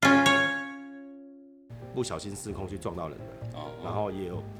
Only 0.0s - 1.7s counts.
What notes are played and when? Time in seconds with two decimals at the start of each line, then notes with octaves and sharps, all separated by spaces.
0.02 C#4 F4
0.26 C#5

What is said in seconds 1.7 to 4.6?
不小心失控去撞到人的。哦。然后也有